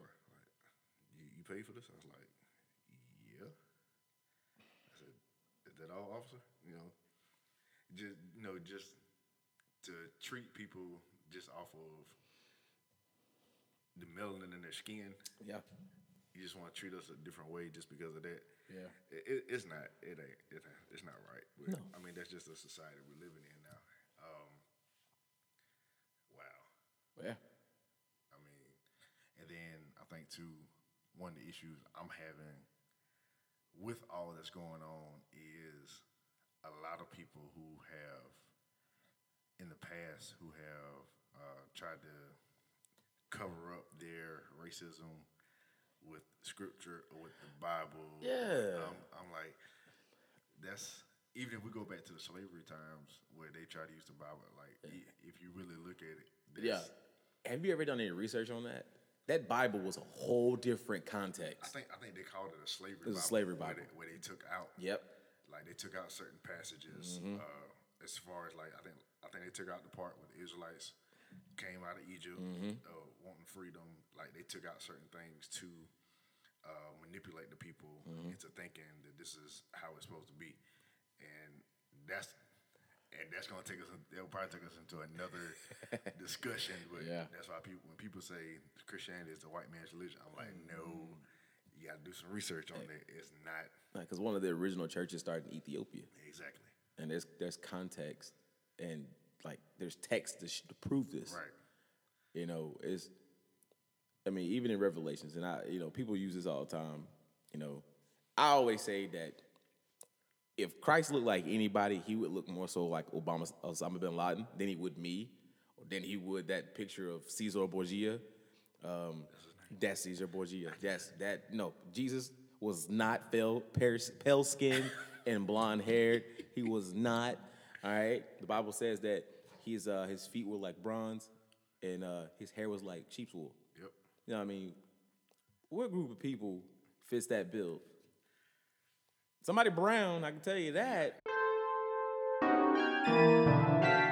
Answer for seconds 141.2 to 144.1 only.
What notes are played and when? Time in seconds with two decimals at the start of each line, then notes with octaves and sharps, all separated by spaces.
141.26 A4 C5
142.41 B3 C#4 D#4 F#4 G4
142.75 G5 F6 G#6
143.04 E3 A#3 B5 A6 D#7
143.46 B2 D3 E3 F3 D4 E5
143.81 F#4 F5 G5 A5 B6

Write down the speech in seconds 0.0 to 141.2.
Like, you, you pay for this? I was like, yeah. I said, is that all, officer? You know, just you know, just to treat people just off of the melanin in their skin. Yeah. You just want to treat us a different way just because of that. Yeah. It, it, it's not. It ain't. It. It's not right. But, I mean, that's just the society we're living in now. Um, wow. Yeah. I mean, and then I think too, one of the issues I'm having with all that's going on is a lot of people who have, in the past, who have uh, tried to cover up their racism with scripture or with the Bible. Yeah. I'm, I'm like, that's even if we go back to the slavery times where they try to use the Bible, like i- if you really look at it, Yeah. Have you ever done any research on that? That Bible was a whole different context. I think I think they called it a slavery. It was a Bible, slavery where Bible. they, where they took out. Yep. Like they took out certain passages. Mm-hmm. Uh, as far as like I think I think they took out the part where the Israelites came out of Egypt, Mm-hmm. uh, wanting freedom. Like they took out certain things to uh, manipulate the people Mm-hmm. into thinking that this is how it's supposed to be, and that's. And that's gonna take us. They'll probably take us into another discussion. But Yeah. that's why people, when people say Christianity is the white man's religion, I'm like, no. Mm-hmm. You got to do some research on it. It's not Because one of the original churches started in Ethiopia. exactly And there's there's context and like there's text to, sh- to prove this. right. You know, it's. I mean, even in Revelations, and I, you know, people use this all the time. You know, I always say that if Christ looked like anybody, he would look more so like Obama, Osama bin Laden than he would me, or than he would that picture of Caesar Borgia. Um, that's Caesar Borgia. That's that. No, Jesus was not pale, pale, pale skin and blonde haired. He was not. All right. The Bible says that his uh, his feet were like bronze, and uh, his hair was like sheep's wool. Yep. You know what I mean? What group of people fits that bill? Somebody brown, I can tell you that.